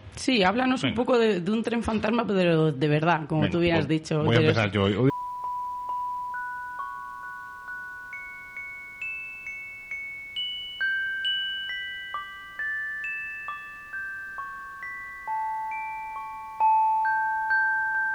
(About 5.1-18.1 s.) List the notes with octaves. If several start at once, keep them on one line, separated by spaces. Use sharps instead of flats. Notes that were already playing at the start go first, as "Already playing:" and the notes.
Already playing: B5
B5
B5
F#6
C#6
F#6
F#6
C#7
C#7
E7
C#7
C#7
F#7
G6
F#7
B6
D6
A6
E7
D6
G6
C#6
B6
A5
D7
C#6
A5
G6
G6
G6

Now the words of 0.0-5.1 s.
Sí, háblanos un poco de, un tren fantasma, pero de verdad, como tú hubieras pues dicho. Voy a empezar yo hoy.